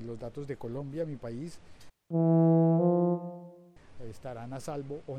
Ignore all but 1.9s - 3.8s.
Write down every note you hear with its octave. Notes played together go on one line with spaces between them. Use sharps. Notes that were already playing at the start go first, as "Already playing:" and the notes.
E3
F3